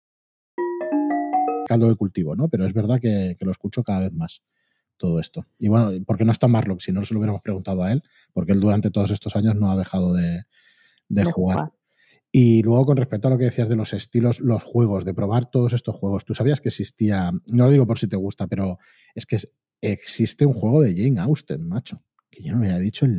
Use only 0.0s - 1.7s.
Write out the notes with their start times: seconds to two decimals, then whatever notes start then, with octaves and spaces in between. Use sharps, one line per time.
0.58 F4
0.81 D#5
0.92 D4
1.10 F5
1.33 F#5
1.48 A#4